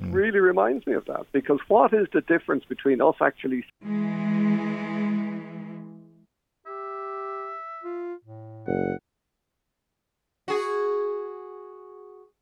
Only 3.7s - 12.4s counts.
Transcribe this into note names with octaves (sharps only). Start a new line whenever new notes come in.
E3 G#3
G4 E5
F4
A2
F#1 F#5
F#4 G#4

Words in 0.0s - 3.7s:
mm. really reminds me of that because what is the difference between us actually